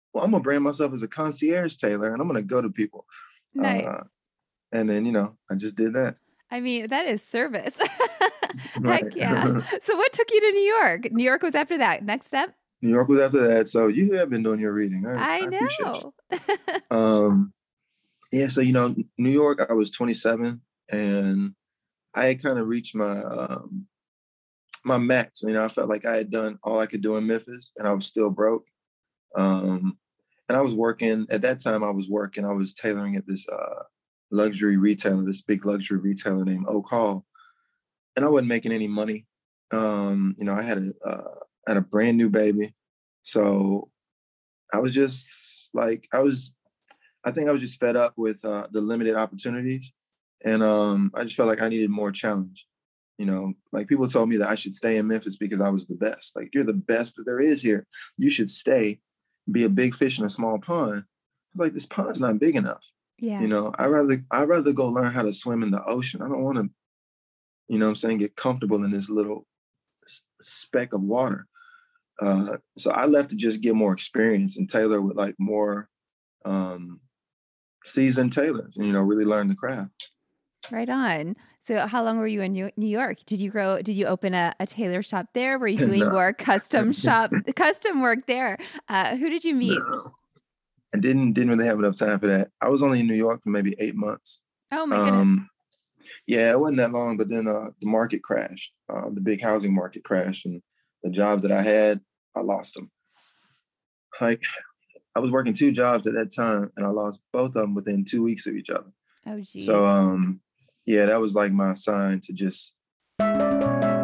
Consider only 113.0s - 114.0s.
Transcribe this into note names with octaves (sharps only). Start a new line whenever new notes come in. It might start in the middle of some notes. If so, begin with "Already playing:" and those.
G#3 E5
C#4 D5
C#4
C#5
B2
G#3 E5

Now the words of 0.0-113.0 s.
well, I'm gonna brand myself as a concierge tailor, and I'm gonna go to people. Nice. Uh, and then you know, I just did that. I mean, that is service. Heck yeah. so, what took you to New York? New York was after that. Next step. New York was after that. So you have been doing your reading. I, I know. um, yeah. So you know, New York. I was 27, and I had kind of reached my um, my max. You know, I felt like I had done all I could do in Memphis, and I was still broke. Um, and I was working at that time. I was working. I was tailoring at this uh, luxury retailer, this big luxury retailer named Oak Hall, and I wasn't making any money. Um, you know, I had a uh, had a brand new baby, so I was just like I was. I think I was just fed up with uh, the limited opportunities, and um, I just felt like I needed more challenge. You know, like people told me that I should stay in Memphis because I was the best. Like you're the best that there is here. You should stay, be a big fish in a small pond. I was like, this pond's not big enough. Yeah. You know, I rather I rather go learn how to swim in the ocean. I don't want to, you know I'm saying, get comfortable in this little speck of water. Uh, so I left to just get more experience and tailor with like more um, seasoned tailors, and, you know, really learn the craft. Right on. So, how long were you in New York? Did you grow? Did you open a, a tailor shop there? Were you doing no. more custom shop, custom work there? Uh, who did you meet? No. I didn't didn't really have enough time for that. I was only in New York for maybe eight months. Oh my goodness. Um, yeah, it wasn't that long, but then uh, the market crashed. Uh, the big housing market crashed, and the jobs that I had, I lost them. Like I was working two jobs at that time, and I lost both of them within two weeks of each other. Oh, geez. So, um, yeah, that was like my sign to just